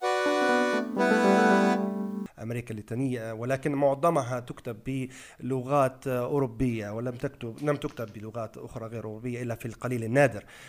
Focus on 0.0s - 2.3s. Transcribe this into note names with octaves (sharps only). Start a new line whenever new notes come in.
F#4 B4 D5 F#5
D4
C4
B3
A3
G3 B3 E4 B4 F#5
A3
G3
A3
G3